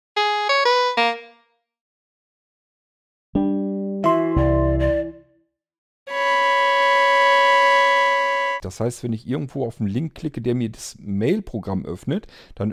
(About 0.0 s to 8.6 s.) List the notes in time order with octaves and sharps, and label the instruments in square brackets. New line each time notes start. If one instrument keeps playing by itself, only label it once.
[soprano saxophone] G#4
C#5
B4
A#3
[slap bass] G3 [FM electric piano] D4
[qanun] E3 [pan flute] F#4 [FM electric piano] E5 C6
[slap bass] C2 [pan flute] D5
[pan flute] D5
[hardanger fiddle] C#5 B5